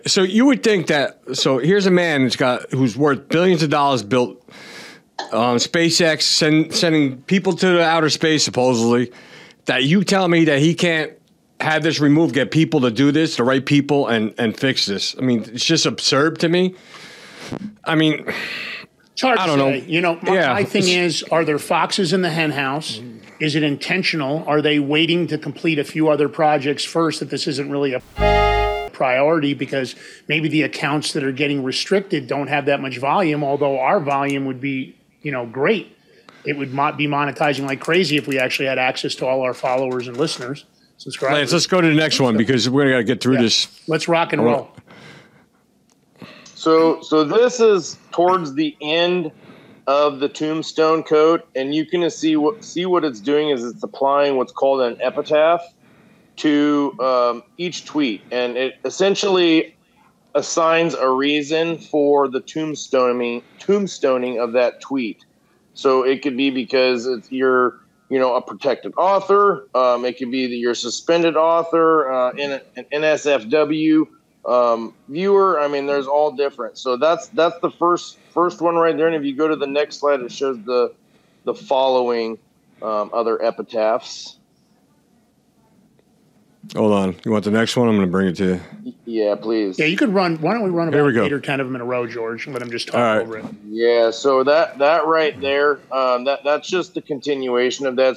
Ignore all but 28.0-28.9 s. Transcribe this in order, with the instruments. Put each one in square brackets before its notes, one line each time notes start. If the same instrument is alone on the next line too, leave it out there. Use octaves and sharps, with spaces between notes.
[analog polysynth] G#1 D#5 [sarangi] G#4 [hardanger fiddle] F5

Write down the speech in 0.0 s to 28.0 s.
So you would think that. So here's a man who's got who's worth billions of dollars, built um, SpaceX, send, sending people to the outer space supposedly. That you tell me that he can't have this removed, get people to do this, the right people, and and fix this. I mean, it's just absurd to me. I mean, I don't know. You know, my, Yeah. my thing is, are there foxes in the hen house? Is it intentional? Are they waiting to complete a few other projects first that this isn't really a